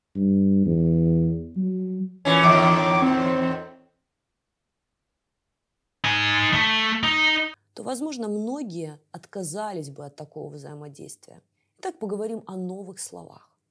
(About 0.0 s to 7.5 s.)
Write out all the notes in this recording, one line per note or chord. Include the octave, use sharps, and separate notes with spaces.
G2
E2
F#3
A#2 E3 C#4
E2 A2 D#3 D6
C4
D#4 G#5
A3
D#4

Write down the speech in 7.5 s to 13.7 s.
то, возможно, многие отказались бы от такого взаимодействия. Итак, поговорим о новых словах.